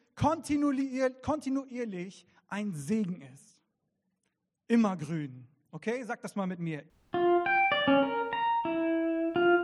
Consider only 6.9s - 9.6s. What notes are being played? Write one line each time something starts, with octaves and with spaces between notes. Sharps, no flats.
F4
G5
D5
C#4
A#4
A#5
E4
F4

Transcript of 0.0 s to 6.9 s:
kontinuierlich ein Segen ist. Immergrün. Okay, sag das mal mit mir.